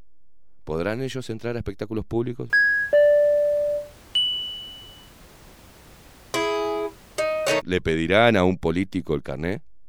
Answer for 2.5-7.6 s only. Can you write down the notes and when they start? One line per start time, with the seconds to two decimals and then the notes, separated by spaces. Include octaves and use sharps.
2.53 G#6
2.93 D5
4.15 F#7
6.34 E4 G#4
7.18 D#4
7.47 D#3 A3 D#4 C#5